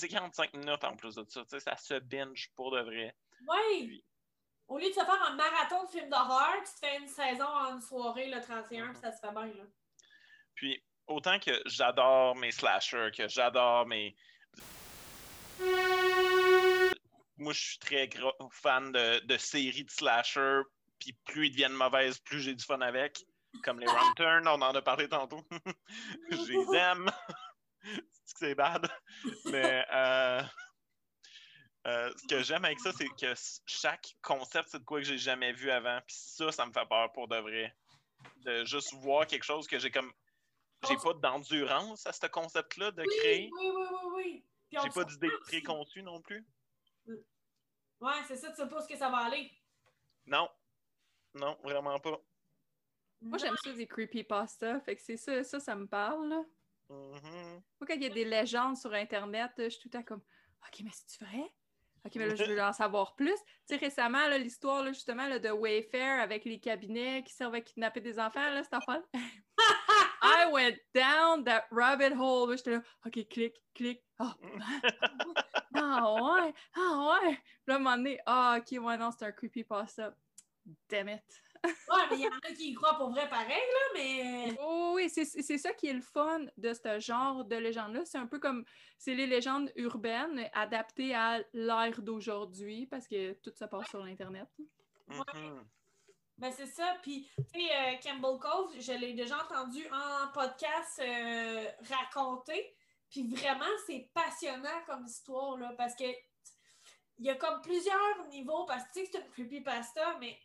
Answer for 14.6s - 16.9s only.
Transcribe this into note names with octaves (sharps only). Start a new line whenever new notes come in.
F#4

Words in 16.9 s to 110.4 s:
Moi, je suis très fan de, de séries de slashers, puis plus ils deviennent mauvaises, plus j'ai du fun avec comme les Wrong Turn, on en a parlé tantôt. je les aime. c'est bad. Mais euh, euh, ce que j'aime avec ça, c'est que chaque concept, c'est de quoi que j'ai jamais vu avant. Puis ça, ça me fait peur pour de vrai. De juste voir quelque chose que j'ai comme. J'ai pas d'endurance à ce concept-là de créer. Oui, oui, oui, oui. J'ai pas d'idée préconçue non plus. Ouais, c'est ça, tu sais pas ce que ça va aller. Non. Non, vraiment pas. Moi, j'aime ça des creepypasta. Fait que c'est ça, ça, ça me parle. Mm-hmm. Moi, quand il y a des légendes sur Internet, je suis tout le temps comme OK, mais c'est-tu vrai? OK, mais là, je veux en savoir plus. Tu sais, récemment, l'histoire, justement, là, de Wayfair avec les cabinets qui servent à kidnapper des enfants, là, cette affaire. I went down that rabbit hole. J'étais là, OK, clic, clic. Oh. ah ouais, ah ouais. Puis là, à un moment donné, ah, OK, ouais, non, c'est un creepypasta. Damn it. ouais, mais il y en a qui y croient pour vrai pareil, là, mais. Oh, oui, c'est ça qui est le fun de ce genre de légende-là. C'est un peu comme. C'est les légendes urbaines adaptées à l'ère d'aujourd'hui parce que tout ça passe sur l'Internet. Ouais. Ben, c'est ça. Puis, tu sais, euh, Campbell Cove, je l'ai déjà entendu en podcast euh, raconter. Puis vraiment, c'est passionnant comme histoire, là, parce que il y a comme plusieurs niveaux, parce que tu sais que c'est une creepypasta, mais